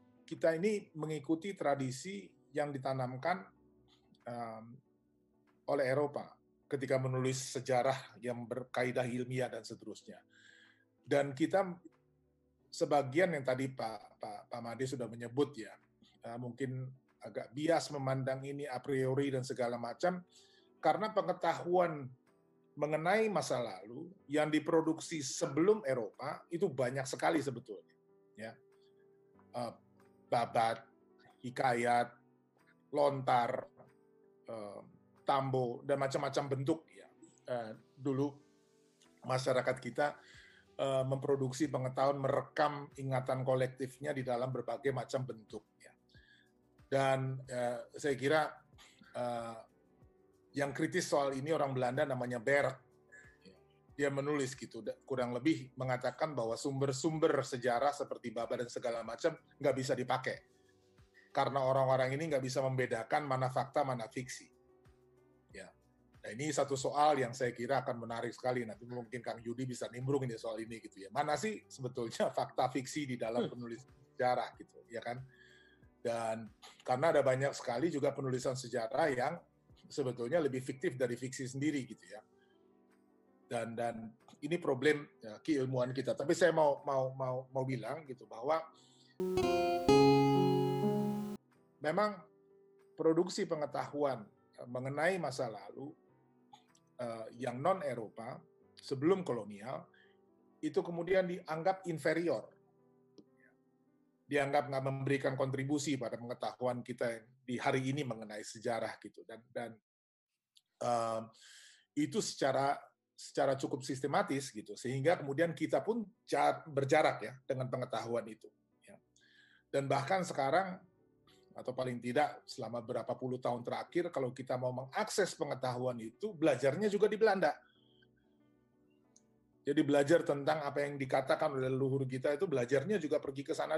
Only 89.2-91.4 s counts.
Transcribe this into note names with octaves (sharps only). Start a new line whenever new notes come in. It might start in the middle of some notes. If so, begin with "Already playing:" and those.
Already playing: F#3
F#4
C4 F4
C#3 G#4
F#3
G#3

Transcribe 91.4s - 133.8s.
memang produksi pengetahuan ya, mengenai masa lalu uh, yang non Eropa sebelum kolonial itu kemudian dianggap inferior dianggap nggak memberikan kontribusi pada pengetahuan kita di hari ini mengenai sejarah gitu dan dan uh, itu secara secara cukup sistematis gitu sehingga kemudian kita pun berjarak ya dengan pengetahuan itu ya. dan bahkan sekarang atau paling tidak selama berapa puluh tahun terakhir kalau kita mau mengakses pengetahuan itu belajarnya juga di Belanda jadi belajar tentang apa yang dikatakan oleh leluhur kita itu belajarnya juga pergi ke sana